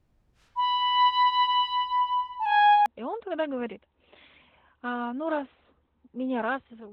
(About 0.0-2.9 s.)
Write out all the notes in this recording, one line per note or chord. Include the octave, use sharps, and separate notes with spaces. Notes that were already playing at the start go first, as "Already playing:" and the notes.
B5
A5
G#5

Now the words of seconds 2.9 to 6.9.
И он тогда говорит, а, ну раз меня раз